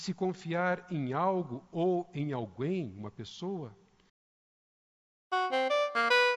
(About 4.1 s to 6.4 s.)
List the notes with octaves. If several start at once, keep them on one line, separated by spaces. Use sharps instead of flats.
F#4
C4
D5
A#3
B4